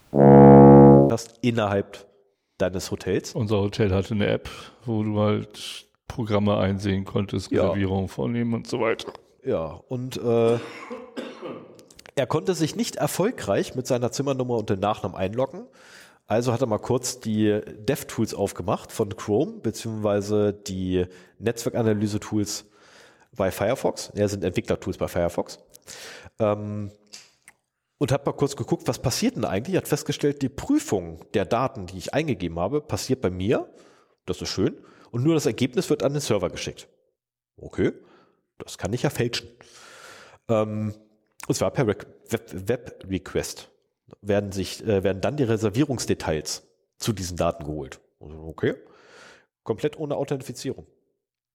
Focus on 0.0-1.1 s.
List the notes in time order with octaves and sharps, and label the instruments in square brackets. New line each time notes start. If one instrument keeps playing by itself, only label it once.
[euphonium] C#2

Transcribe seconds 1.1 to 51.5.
hast, innerhalb deines Hotels. Unser Hotel hatte eine App, wo du halt Programme einsehen konntest, Reservierungen ja. vornehmen und so weiter. Ja, und äh, er konnte sich nicht erfolgreich mit seiner Zimmernummer und dem Nachnamen einloggen. Also hat er mal kurz die DevTools aufgemacht von Chrome, beziehungsweise die Netzwerkanalyse-Tools bei Firefox. Ja, sind Entwicklertools bei Firefox. Ähm, und hat mal kurz geguckt, was passiert denn eigentlich? Hat festgestellt, die Prüfung der Daten, die ich eingegeben habe, passiert bei mir. Das ist schön. Und nur das Ergebnis wird an den Server geschickt. Okay, das kann ich ja fälschen. Ähm, und zwar per Web-Request werden sich, äh, werden dann die Reservierungsdetails zu diesen Daten geholt. Also, okay. Komplett ohne Authentifizierung.